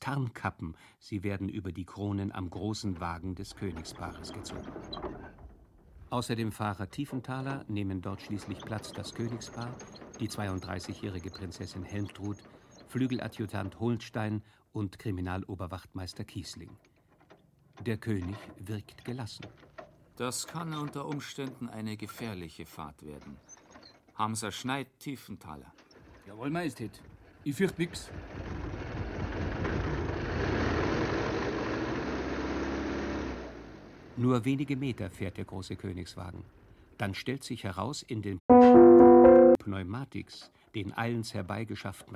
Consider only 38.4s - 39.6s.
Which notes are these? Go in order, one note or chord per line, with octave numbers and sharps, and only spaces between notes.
B3
F4
B3
C5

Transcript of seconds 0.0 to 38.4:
Tarnkappen. Sie werden über die Kronen am großen Wagen des Königspaares gezogen. Außer dem Fahrer Tiefenthaler nehmen dort schließlich Platz das Königspaar, die 32-jährige Prinzessin Helmtrud, Flügeladjutant Holstein und Kriminaloberwachtmeister Kiesling. Der König wirkt gelassen. Das kann unter Umständen eine gefährliche Fahrt werden. Hamser Schneid, Tiefenthaler. Jawohl, Majestät. Ich fürchte nix. Nur wenige Meter fährt der große Königswagen. Dann stellt sich heraus, in den